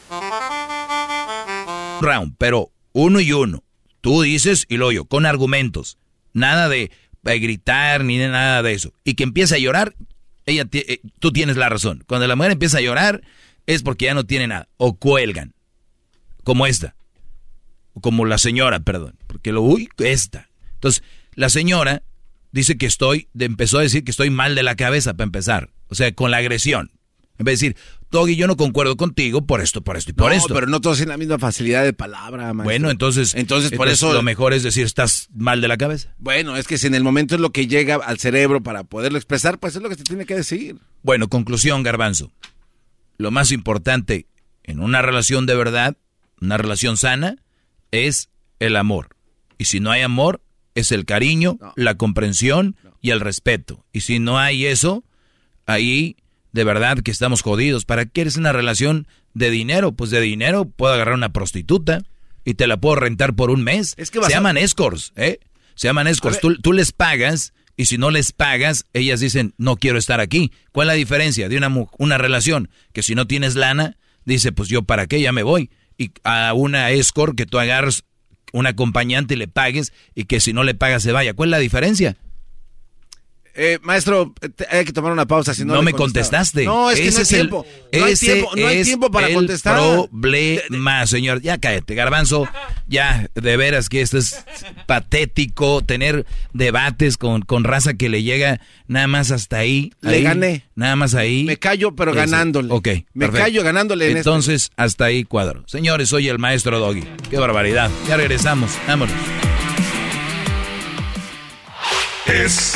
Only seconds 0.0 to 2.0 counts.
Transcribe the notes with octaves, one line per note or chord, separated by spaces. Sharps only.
F3
G3
A3
C4
D4
D4
D4
D4
A3
G3
F3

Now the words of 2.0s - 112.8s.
round, pero uno y uno. Tú dices y lo yo, con argumentos. Nada de, gritar ni de nada de eso. Y que empiece a llorar, ella eh, tú tienes la razón. Cuando la mujer empieza a llorar, es porque ya no tiene nada. O cuelgan. Como esta. Como la señora, perdón. Porque lo, uy, esta. Entonces, la señora dice que estoy, empezó a decir que estoy mal de la cabeza para empezar. O sea, con la agresión. En vez de decir, Doggy, yo no concuerdo contigo por esto, por esto y por no, esto. pero no todos tienen la misma facilidad de palabra, maestro. Bueno, entonces, entonces por eso lo mejor es decir, estás mal de la cabeza. Bueno, es que si en el momento es lo que llega al cerebro para poderlo expresar, pues es lo que se tiene que decir. Bueno, conclusión, Garbanzo. Lo más importante en una relación de verdad, una relación sana, es el amor. Y si no hay amor, es el cariño, la comprensión y el respeto. Y si no hay eso, ahí de verdad que estamos jodidos. ¿Para qué quieres una relación de dinero? Pues de dinero puedo agarrar una prostituta y te la puedo rentar por un mes. Es que Se llaman escorts, ¿eh? Se llaman escorts. Tú, tú les pagas y si no les pagas, ellas dicen, no quiero estar aquí. ¿Cuál es la diferencia de una, una relación? Que si no tienes lana, dice, pues yo para qué, ya me voy. Y a una escort que tú agarras un acompañante y le pagues y que si no le pagas se vaya. ¿Cuál es la diferencia? Eh, maestro, te- hay que tomar una pausa. Si no, No, me contestaste. No, es que ese no hay es el, tiempo. No hay tiempo, no hay tiempo para el contestar. problema, señor. Ya cállate, garbanzo. Ya, de veras que esto es patético. Tener debates con, con raza que le llega nada más hasta ahí. Le ahí, gané. Nada más ahí. Me callo, pero Ese. ganándole. Ok. Me perfecto. callo ganándole en este. Entonces, hasta ahí cuadro. Señores, soy el maestro Doggy. Qué barbaridad. Ya regresamos. Vámonos. Es